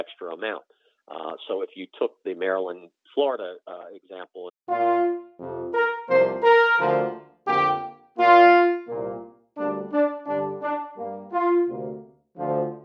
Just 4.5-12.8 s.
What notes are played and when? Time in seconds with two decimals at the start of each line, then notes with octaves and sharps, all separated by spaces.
4.68 A#2 A#3 F4
5.38 F2 C3 F3
5.73 A#4
6.08 C2 C3 F3 A#3 C5
6.42 A#4
6.78 D2 D3 F3 A#3
7.47 F2 D3 A#3 G4
8.17 A#2 A#3 F4
8.87 C2 A#2 A#3
9.56 D2 D3 G3 A#3 D4
9.91 D4
10.26 G2 D3 G3 D4
10.61 D4
10.96 G2 G3 A#3
11.31 F4
11.66 D2 C3 A#3
12.36 D2 D3 F3